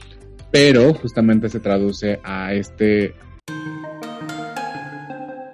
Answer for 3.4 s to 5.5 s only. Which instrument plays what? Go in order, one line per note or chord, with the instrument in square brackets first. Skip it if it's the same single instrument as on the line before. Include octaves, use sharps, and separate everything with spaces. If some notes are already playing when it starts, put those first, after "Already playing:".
[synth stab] D#3 [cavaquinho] C5
[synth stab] D#3
D#4
[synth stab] A#3 [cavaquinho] D#5
[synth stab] D#3
[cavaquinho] F5
[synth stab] A#3
[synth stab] C4 [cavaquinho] G#5
[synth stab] D3
D3
C4
C4